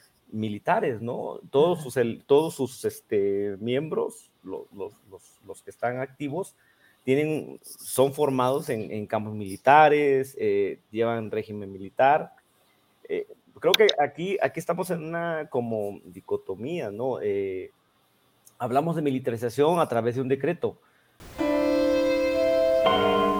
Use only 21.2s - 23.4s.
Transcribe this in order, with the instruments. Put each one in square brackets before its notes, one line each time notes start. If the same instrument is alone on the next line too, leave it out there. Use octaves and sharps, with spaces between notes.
[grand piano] D4 E4 [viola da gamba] C5
[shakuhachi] E5
[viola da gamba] G2 G#3 [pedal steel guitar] A#4 C6 [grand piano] F#5